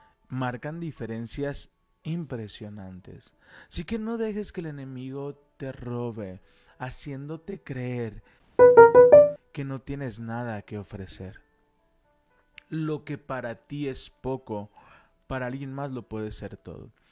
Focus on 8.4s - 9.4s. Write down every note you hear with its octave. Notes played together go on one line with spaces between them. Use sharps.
B4
A#4
B4
D5